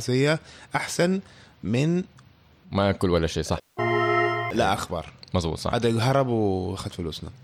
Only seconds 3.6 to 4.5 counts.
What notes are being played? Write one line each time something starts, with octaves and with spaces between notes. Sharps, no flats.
A#2 F4 G#4 E5 A#5 C6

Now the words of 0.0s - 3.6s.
سيئة أحسن من ما اكل ولا شيء صح.